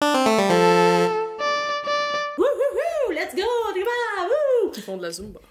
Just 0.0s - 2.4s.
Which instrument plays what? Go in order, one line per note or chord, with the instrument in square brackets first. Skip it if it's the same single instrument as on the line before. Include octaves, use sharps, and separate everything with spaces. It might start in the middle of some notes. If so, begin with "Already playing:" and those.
[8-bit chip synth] D4
C4
A3
G3
[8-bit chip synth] F3 [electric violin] A4
[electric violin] D5
D5